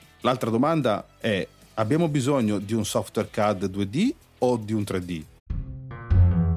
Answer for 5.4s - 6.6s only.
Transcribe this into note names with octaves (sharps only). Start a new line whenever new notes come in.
C3
A#2
F2
E2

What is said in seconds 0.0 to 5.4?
L'altra domanda è abbiamo bisogno di un software CAD 2D o di un 3D?